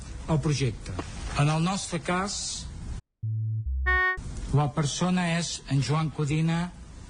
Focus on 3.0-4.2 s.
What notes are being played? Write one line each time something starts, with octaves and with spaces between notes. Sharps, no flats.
A2
C2
F#4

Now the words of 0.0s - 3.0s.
el projecte. En el nostre cas,